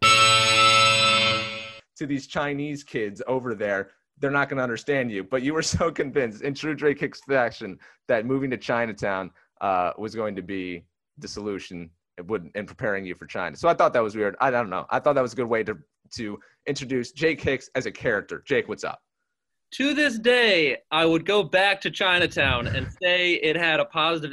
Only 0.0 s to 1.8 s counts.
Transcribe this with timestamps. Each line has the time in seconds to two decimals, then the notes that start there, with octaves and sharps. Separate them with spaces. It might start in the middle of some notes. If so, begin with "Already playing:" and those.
0.03 A4 C#5 E6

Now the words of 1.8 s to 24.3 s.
to these Chinese kids over there. They're not going to understand you. But you were so convinced in true Jake Hicks fashion that moving to Chinatown uh, was going to be the solution would in preparing you for China. So I thought that was weird. I don't know. I thought that was a good way to to introduce Jake Hicks as a character. Jake, what's up? to this day, I would go back to Chinatown and say it had a positive